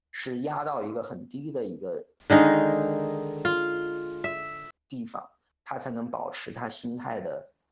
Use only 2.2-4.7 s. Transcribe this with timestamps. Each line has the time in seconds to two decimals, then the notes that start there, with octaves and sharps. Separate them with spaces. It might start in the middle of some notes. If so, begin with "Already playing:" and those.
2.30 D3 D#3 G#3 D#4
3.45 F4
4.24 E5